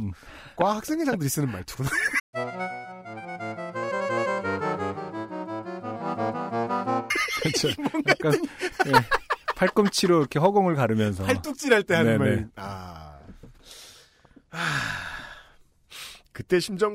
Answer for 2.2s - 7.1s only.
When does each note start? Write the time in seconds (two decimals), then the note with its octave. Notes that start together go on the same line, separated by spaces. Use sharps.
2.35 B2 E5
2.47 F5
2.52 F#3
2.59 F#5
2.69 B2
2.87 F#3
3.05 A2 F5
3.17 G5
3.22 F3
3.27 F#5
3.39 A2 F5
3.56 F3 E5
3.74 A#2 C5
3.82 C#5
3.91 G3 C5
4.00 C#5
4.09 A#2 C5
4.17 C#5
4.26 G3 C5
4.44 G2 A#4
4.60 D#3 F#3 A4
4.78 G2 G#4
4.95 D#3 F#3 G4
5.12 A2 E4
5.30 F#3 D#4
5.47 A2 E4
5.65 F#3 F4
5.82 A2 B3
5.94 A#3
5.99 E3 G3
6.05 B3
6.16 A2 A#3
6.33 E3 G3 B3
6.51 A#2 A#3
6.68 G3 B3
6.86 A#2 C4